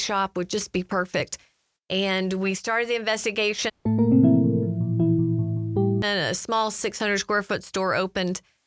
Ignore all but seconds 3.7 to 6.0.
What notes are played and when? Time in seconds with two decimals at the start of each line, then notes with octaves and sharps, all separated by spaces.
3.85 A2 A3 A4
3.98 A#3 A#4
4.05 A2
4.11 C3 C4
4.23 E3 F3 E4
4.43 A2
4.62 F3
4.81 A#2
4.99 A#2 E3 E4
5.19 A#2
5.38 A2
5.56 A2
5.76 A2 G3 G4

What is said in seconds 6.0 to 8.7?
A small 600 square foot store opened